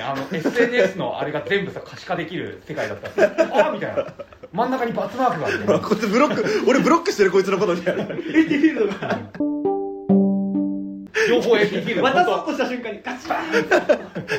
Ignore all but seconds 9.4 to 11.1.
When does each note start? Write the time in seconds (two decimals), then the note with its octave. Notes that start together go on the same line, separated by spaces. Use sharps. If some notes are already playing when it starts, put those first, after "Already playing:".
Already playing: D4
9.65 G4
10.09 G3
10.55 D4